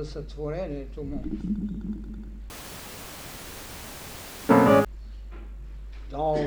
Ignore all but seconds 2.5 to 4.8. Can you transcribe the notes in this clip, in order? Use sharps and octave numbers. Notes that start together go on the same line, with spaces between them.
B2 F#3 A3 A#3 C4 C#4
A1 G#3 C#4 D5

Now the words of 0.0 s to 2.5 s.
сътворението му.